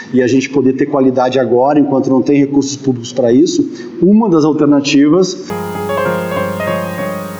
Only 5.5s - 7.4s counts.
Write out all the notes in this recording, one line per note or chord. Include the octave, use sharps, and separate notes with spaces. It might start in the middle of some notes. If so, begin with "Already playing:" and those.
Already playing: G2 F3 G#3 G#4 A#4
G2 G#4
C#5
C5
F3 G#3 A#4
C#5
G2 C5
D#5
F3 G#3 C#5
G2 C#5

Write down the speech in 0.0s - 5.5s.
e a gente poder ter qualidade agora, enquanto não tem recursos públicos para isso, uma das alternativas